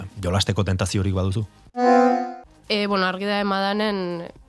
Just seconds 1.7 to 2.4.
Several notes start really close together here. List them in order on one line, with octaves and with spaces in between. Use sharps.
B3 C4 F4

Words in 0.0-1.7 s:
jolasteko tentaziorik baduzu?